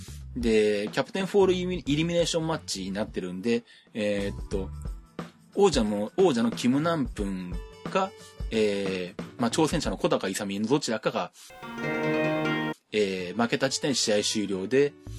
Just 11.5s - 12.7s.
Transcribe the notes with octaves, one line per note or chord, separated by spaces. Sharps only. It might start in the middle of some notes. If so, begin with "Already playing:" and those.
Already playing: C5 F#5
A#3
A#4
D#3 C5
A#4
D#3 C5
D#5
A#3 C5
A#3 A#4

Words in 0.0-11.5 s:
で、キャプテンフォールイリミネーションマッチになってるんで、えー、っと、王者の、王者のキムナンプンが、えー、まあ、挑戦者の小高勇のどちらかが、